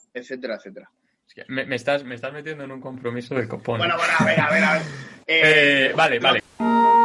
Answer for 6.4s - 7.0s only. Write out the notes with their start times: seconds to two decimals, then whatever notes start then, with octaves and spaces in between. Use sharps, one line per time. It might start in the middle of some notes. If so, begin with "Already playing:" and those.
6.60 A#3 A#4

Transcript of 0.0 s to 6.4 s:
Etcétera, etcétera. Es que me, me estás, me estás metiendo en un compromiso del copón. Bueno, bueno, a ver, a ver, a ver. Eh, vale, lo vale.